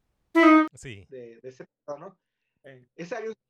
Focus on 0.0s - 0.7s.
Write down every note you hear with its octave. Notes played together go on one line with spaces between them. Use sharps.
E4
D#4